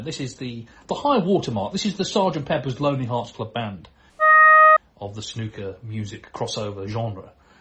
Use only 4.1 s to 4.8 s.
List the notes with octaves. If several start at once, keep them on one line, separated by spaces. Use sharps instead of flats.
D#5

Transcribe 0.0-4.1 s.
This is the the high watermark. This is the Sergeant Pepper's Lonely Hearts Club Band